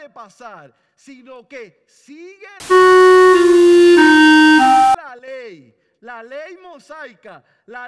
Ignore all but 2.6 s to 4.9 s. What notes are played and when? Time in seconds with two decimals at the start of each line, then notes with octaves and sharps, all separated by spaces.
2.71 F#4
3.34 F4
3.97 D#4
4.59 C4